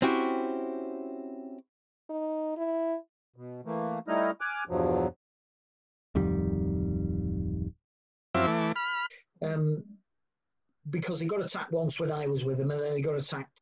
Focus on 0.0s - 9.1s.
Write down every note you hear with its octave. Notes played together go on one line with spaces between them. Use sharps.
C4 C#4 E4 F#4 G4
D#4
E4
B2
E3 A3 A#3
G3 A3 D#4 E4 D#5 F6
G#5 D6 F6 F#6
E2 G2 B2 F3 F#3
D1 F2 D#3 G3
F#2 F3 C4 E4 E5 D6
E3 A3 D6
B5 F6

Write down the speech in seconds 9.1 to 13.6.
Um, because he got attacked once when I was with him, and then he got attacked